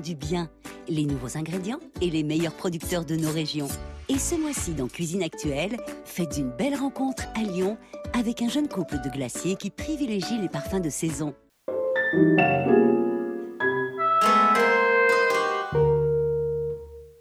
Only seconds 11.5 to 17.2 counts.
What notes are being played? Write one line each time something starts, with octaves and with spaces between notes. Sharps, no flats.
A4 C5
A6
E3 F#3 G3 D#4
F#1 C#5 F5 F#5 E7
G3 A#3 B3 C#4 F4 G#4
C3 B5 G#6
E5
G#3 A3 B3
A#3 C5 C6
B4 D#5
F#4 G4
D2 A#4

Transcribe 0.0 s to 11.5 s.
du bien, les nouveaux ingrédients et les meilleurs producteurs de nos régions. Et ce mois-ci dans Cuisine Actuelle, faites une belle rencontre à Lyon avec un jeune couple de glaciers qui privilégie les parfums de saison.